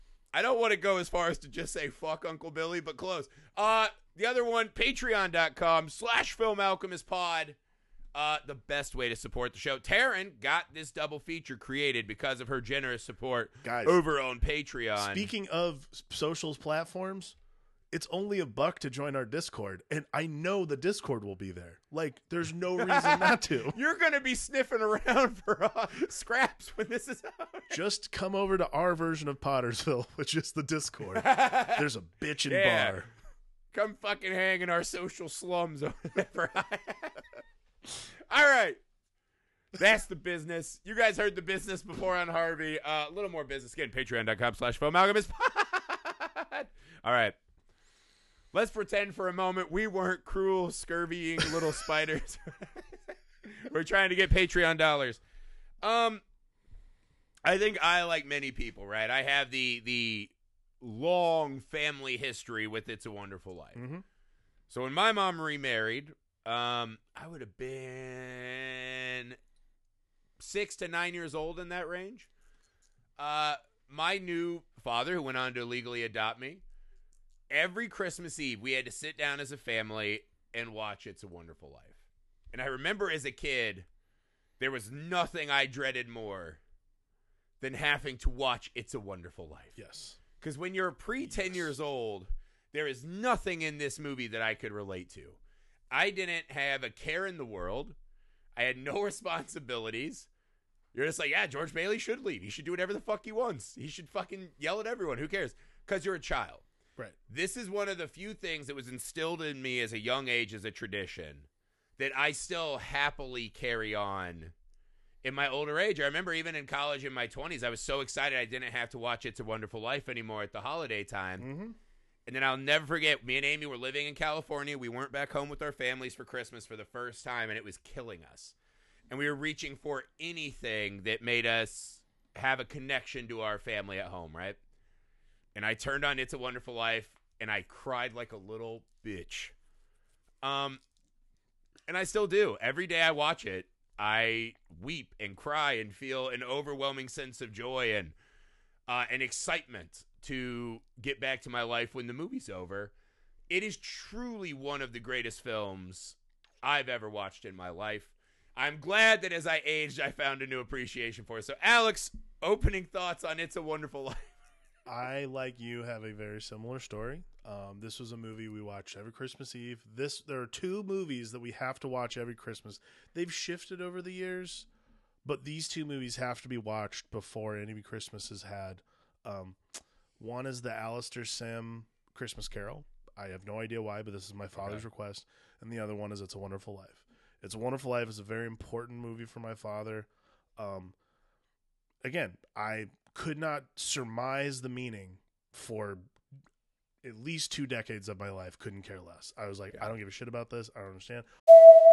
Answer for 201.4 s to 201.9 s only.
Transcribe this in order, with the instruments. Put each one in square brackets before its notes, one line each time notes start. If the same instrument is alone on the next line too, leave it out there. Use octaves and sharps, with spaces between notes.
[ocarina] E5